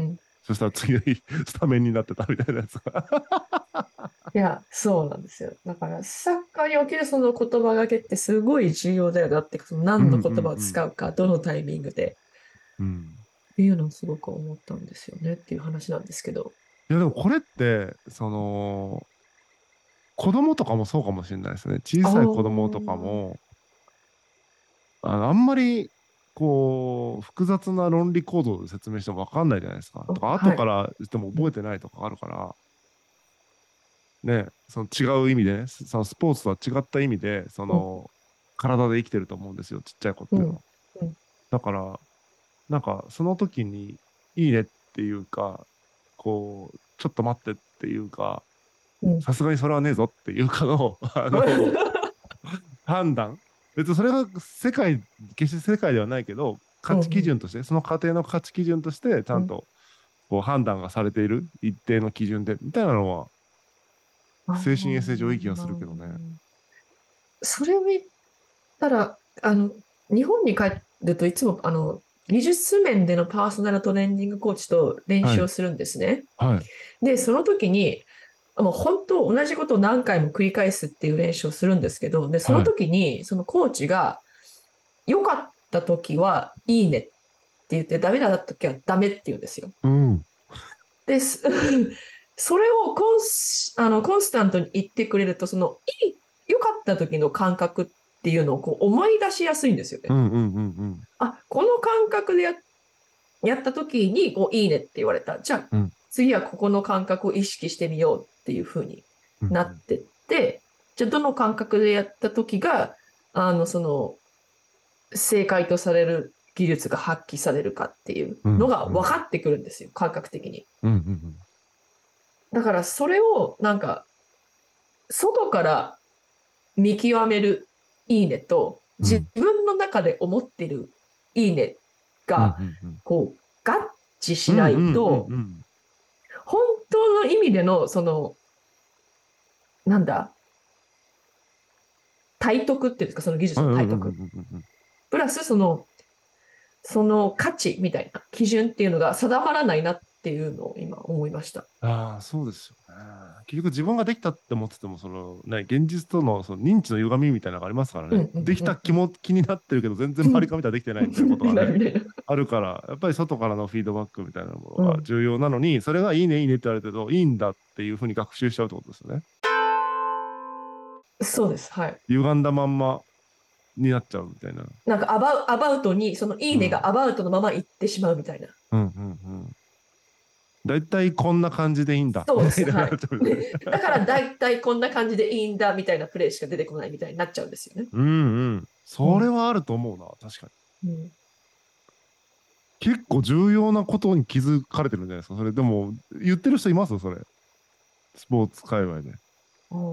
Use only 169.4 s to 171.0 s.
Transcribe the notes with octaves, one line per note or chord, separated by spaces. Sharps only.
C4 A4 B4 C5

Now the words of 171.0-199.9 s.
そうです。はい。歪んだまんまになっちゃうみたいな。なんかアバウ、アバウトに、そのいいねがアバウトのまま行ってしまうみたいな。うんうんうん。だいたいこんな感じでいいんだ。そうですみたいだから大体こんな感じでいいんだみたいなプレイしか出てこないみたいになっちゃうんですよね。うんうん。それはあると思うな、確かに。うん結構重要なことに気づかれてるんじゃないですか？それでも、言ってる人います？それ。スポーツ界隈で。